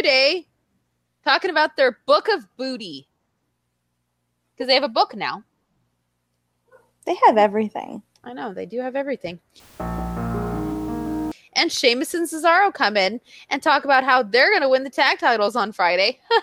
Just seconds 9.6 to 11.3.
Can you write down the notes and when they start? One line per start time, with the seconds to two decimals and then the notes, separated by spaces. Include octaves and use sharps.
9.80 A#1
9.98 A#1
10.17 A#2
10.34 G#3
10.53 D#3
10.70 D#3
10.88 A#3
11.06 D#4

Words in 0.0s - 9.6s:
Day talking about their book of booty. Because they have a book now. They have everything. I know, they do have everything.